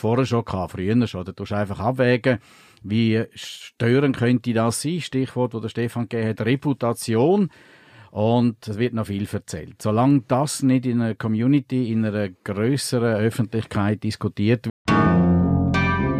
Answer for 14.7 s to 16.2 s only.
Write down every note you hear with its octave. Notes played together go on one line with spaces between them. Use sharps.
F#2 A2 D#3 G#3
F2 F3
F1 C#3
G3
C#2 C3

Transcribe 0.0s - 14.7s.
vorher schon gehabt, früher schon. Du musst einfach abwägen, wie störend könnte das sein? Stichwort, wo der Stefan gegeben hat, Reputation. Und es wird noch viel erzählt. Solange das nicht in einer Community, in einer größeren Öffentlichkeit diskutiert